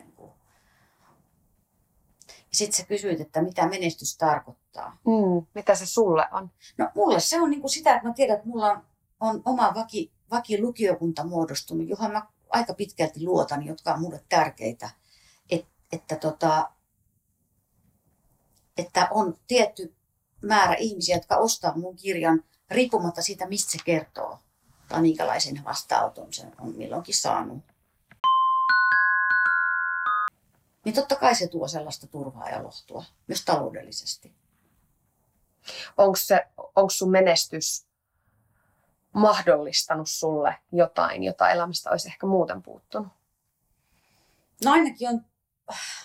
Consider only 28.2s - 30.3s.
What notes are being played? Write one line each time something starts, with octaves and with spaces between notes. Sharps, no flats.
C6
F#6
G#6
F#6
F6
D#6